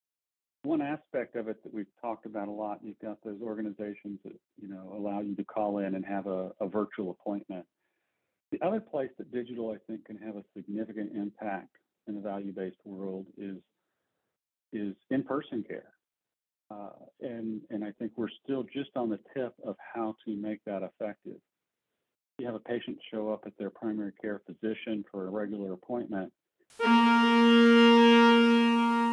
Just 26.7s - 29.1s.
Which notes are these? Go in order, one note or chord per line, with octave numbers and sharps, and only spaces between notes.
A#3 A#4